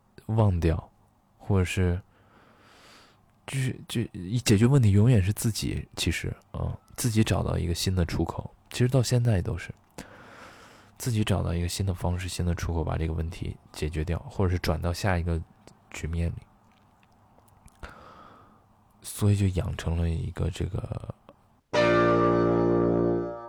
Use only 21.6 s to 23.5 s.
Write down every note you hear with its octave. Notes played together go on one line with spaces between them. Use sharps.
A#1 A#2 A#4 D5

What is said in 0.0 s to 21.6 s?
忘掉，或者是。就是就一解决问题，永远是自己。其实啊，自己找到一个新的出口。其实到现在都是自己找到一个新的方式、新的出口，把这个问题解决掉，或者是转到下一个局面里。所以就养成了一个这个